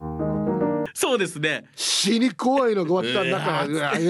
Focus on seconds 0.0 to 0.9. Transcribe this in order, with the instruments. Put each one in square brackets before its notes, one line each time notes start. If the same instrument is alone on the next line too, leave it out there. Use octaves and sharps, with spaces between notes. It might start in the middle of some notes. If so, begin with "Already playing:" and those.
Already playing: [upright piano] D#2
D#3 G#3
G#3
D#3 F#3 A#3
A#3 D4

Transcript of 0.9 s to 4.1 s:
そうですね。死に怖いのが終わった中、